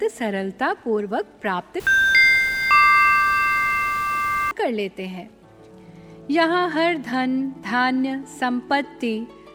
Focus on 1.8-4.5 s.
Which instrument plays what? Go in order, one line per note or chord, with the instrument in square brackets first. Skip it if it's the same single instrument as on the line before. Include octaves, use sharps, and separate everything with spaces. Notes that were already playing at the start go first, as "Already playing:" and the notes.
[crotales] G6
C7
D6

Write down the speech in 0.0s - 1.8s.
सरलता पूर्वक प्राप्त